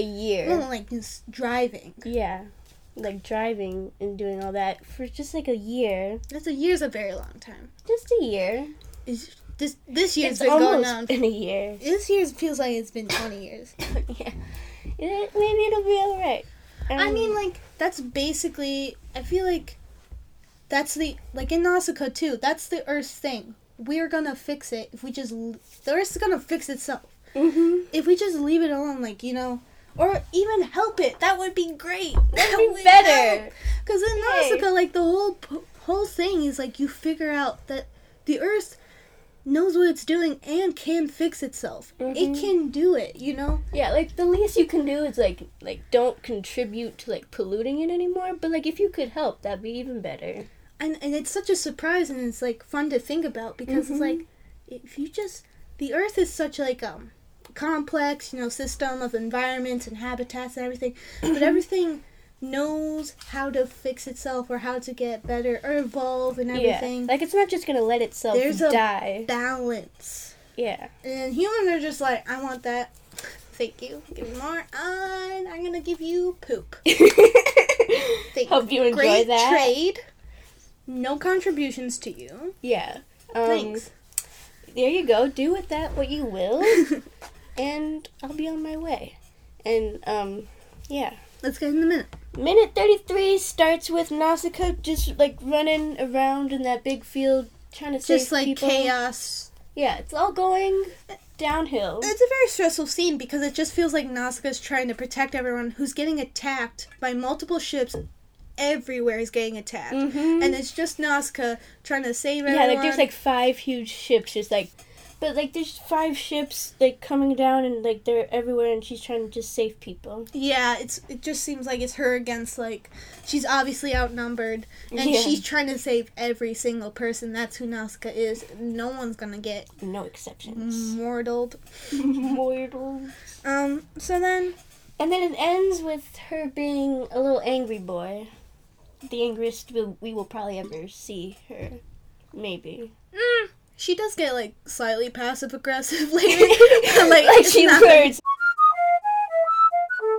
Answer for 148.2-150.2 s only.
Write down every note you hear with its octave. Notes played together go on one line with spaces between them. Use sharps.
C#6
F6
D#6
F5
G#5
E5
E6
F5
F#6
A4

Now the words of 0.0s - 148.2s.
year. Well, like just driving. Yeah. Like driving and doing all that for just like a year. That's a year's a very long time. Just a year. Is this this year's it's been going on? been a year. This year's feels like it's been twenty years. yeah. It, maybe it'll be alright. I Um, mean, like that's basically. I feel like that's the like in Nausicaa too. That's the Earth thing. We're gonna fix it if we just the Earth's gonna fix itself. Mhm. If we just leave it alone, like you know, or even help it, that would be great. That'd be would better. Because in. Nausicaa, like the whole whole thing is like you figure out that the Earth knows what it's doing and can fix itself. It Mhm. can do it. You know. Yeah, like the least you can do is like like don't contribute to like polluting it anymore. But like if you could help, that'd be even better. And and it's such a surprise and it's like fun to think about because Mhm. it's like if you just the earth is such like um complex you know system of environments and habitats and everything but everything knows how to fix itself or how to get better or evolve and everything Yeah, like it's not just gonna let itself There's a- die. balance Yeah. and humans are just like i want that thank you give me more and i'm gonna give you poop Thank Hope you enjoy great that. trade no contributions to you Yeah. Um, thanks There you go. Do with that what you will, and I'll be on my way. And um, yeah. Let's get in the minute. Minute thirty-three starts with Nausicaa just like running around in that big field trying to save Just like people. chaos. Yeah, it's all going downhill. It's a very stressful scene because it just feels like Nausicaa's trying to protect everyone who's getting attacked by multiple ships. Everywhere is getting attacked. Mhm. And it's just Nausicaa trying to save everyone. Yeah, like there's like five huge ships just like but like there's five ships like coming down and like they're everywhere and she's trying to just save people. Yeah, it's it just seems like it's her against like she's obviously outnumbered and Yeah. she's trying to save every single person. That's who Nausicaa is. No one's gonna get No exceptions. mortaled. Mortal. Um so then And then it ends with her being a little angry boy. The angriest we, we will probably ever see her. Maybe. mm, she does get like slightly passive aggressive later. like, it's she not- learns.